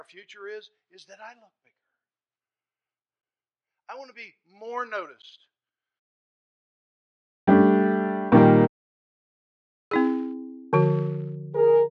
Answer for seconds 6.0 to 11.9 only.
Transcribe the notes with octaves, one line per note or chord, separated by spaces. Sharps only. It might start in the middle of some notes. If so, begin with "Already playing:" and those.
G3 A3 D4
A#2 D#3 G3 A#3
C4 E4 G#4
D3 F3 F#4
G#4 A#4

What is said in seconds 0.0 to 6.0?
future is, is that I look bigger. I want to be more noticed.